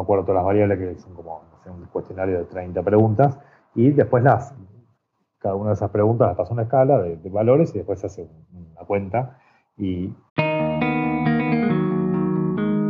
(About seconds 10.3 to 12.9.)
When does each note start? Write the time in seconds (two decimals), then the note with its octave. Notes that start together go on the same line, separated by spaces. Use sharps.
10.38 D#3 D#4
10.60 D#2
10.82 D#3 B3
11.04 D#2
11.26 D#3 A#3
11.40 B3
11.48 D#2 A#3
11.63 G#3
11.69 D#3 F#3
11.91 D#2
12.14 D#3
12.36 D#2
12.57 D#3 G#3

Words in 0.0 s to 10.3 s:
acuerdo todas las variables, que son como un cuestionario de 30 preguntas, y después las, cada una de esas preguntas las pasa una escala de, valores y después se hace un- una cuenta, y